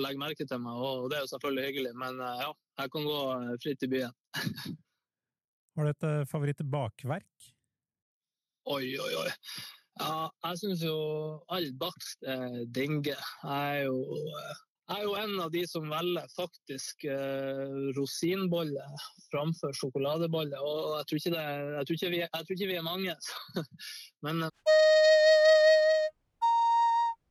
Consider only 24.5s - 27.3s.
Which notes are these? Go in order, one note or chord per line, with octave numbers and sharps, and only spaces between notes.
D#5
A#5